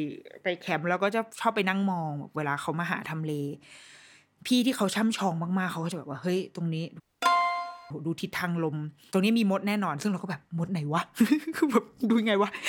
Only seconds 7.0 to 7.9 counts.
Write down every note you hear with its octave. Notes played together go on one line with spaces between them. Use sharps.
F5 C6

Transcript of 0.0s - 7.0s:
ไปแคมป์แล้วก็จะชอบไปนั่งมองแบบเวลาเขามาหาทำเลพี่ที่เขาช่ำชองมากๆเขาก็จะแบบว่าเฮ้ยตรงนี้